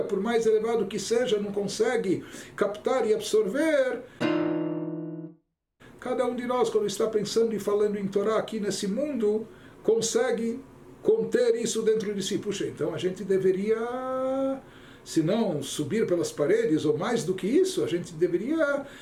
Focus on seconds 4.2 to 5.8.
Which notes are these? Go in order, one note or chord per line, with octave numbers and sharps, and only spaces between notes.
E3 D4 D#4 F4